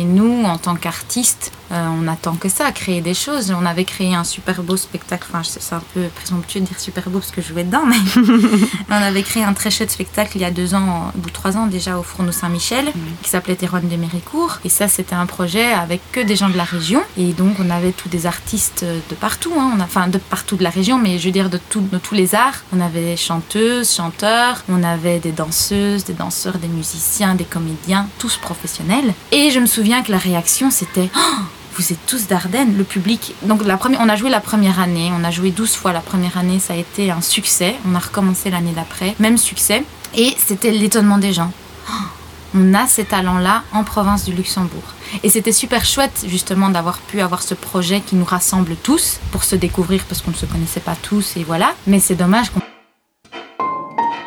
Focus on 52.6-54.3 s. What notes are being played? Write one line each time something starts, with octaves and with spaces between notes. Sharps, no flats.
C6
A#5